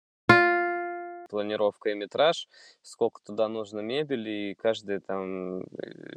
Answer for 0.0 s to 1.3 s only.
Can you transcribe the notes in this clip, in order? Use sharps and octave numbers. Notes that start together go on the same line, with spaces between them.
F4